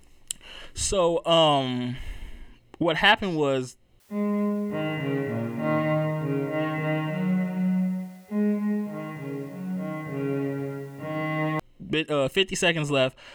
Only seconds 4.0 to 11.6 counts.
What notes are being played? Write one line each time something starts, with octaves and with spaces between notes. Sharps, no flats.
G#3
D#3
C#3
A#2
D#3
C#3
D#3
D#3
F#3
F#3
G#3
G#3
D#3
C#3
F#3
D#3
C#3
D#3